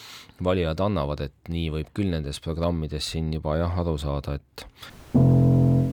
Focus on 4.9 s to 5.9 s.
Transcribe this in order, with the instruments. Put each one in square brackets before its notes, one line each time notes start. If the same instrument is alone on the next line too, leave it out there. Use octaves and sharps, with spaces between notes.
[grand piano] F1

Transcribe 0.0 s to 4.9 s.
valijad annavad, et nii võib küll nendes programmides siin juba jah, aru saada, et